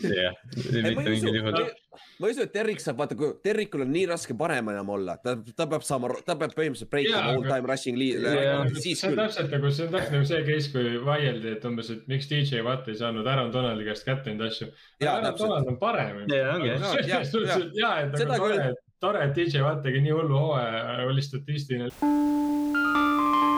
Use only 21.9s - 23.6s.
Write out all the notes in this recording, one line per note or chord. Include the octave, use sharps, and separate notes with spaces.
D4
D4
F6
D#6
D4 D6
C6
D6
C6
D4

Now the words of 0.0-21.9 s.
jah, mitte mingil juhul. ma ei usu, et Derrick saab, vaata, kui Derrickul on nii raske parem enam olla, ta, ta peab saama, ta peab põhimõtteliselt breakima all time rushing lead. see on täpselt nagu, see on täpselt nagu see case, kui vaieldi, et umbes, et miks DJ Watt ei saanud Aaron Donaldi käest kätte neid asju. Aaron Donald on parem. ja, ongi. ja, et nagu tore, et tore, et DJ Watt tegi nii hullu hooaja, oli statistiline